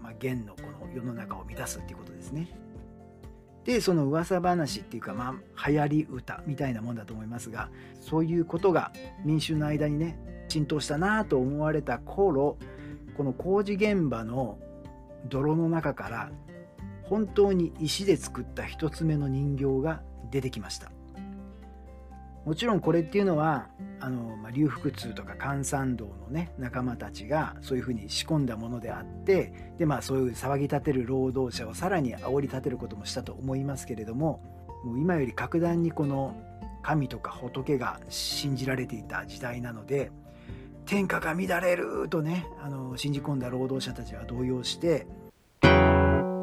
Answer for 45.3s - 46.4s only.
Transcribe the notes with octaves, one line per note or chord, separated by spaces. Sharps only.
E2 C#3 E3 F#3 B4 G5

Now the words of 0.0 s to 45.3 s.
まあ、元のこの世の中を乱すっていうことですね。で、その噂話っていうか、まあ、流行り歌みたいなもんだと思いますが、そういうことが民衆の間にね、浸透したなと思われた頃、この工事現場の泥の中から本当に石で作った一つ目の人形が出てきました。もちろんこれっていうのはあの、まあ、流腹痛とか関山道のね仲間たちがそういうふうに仕込んだものであってでまあそういう騒ぎ立てる労働者をさらに煽り立てることもしたと思いますけれどももう今より格段にこの神とか仏が信じられていた時代なので天下が乱れるとねあの信じ込んだ労働者たちは動揺して